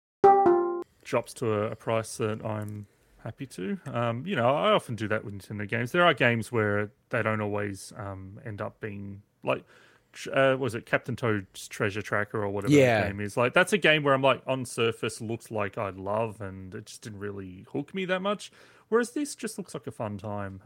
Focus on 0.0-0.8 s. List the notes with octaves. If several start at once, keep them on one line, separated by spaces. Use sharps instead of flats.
G4
F4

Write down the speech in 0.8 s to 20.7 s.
drops to a, a price that I'm happy to, um, you know, I often do that with Nintendo games. There are games where they don't always um, end up being like. Uh, was it Captain Toad's Treasure Tracker or whatever Yeah. the game is? Like that's a game where I'm like on surface looks like I'd love, and it just didn't really hook me that much. Whereas this just looks like a fun time.